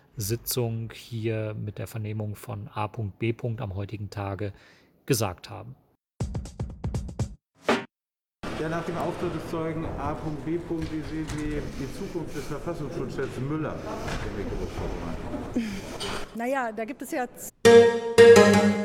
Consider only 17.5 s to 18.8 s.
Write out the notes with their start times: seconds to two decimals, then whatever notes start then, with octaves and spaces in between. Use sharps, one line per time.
17.65 A#3
18.18 A#3
18.36 G#3
18.53 G#3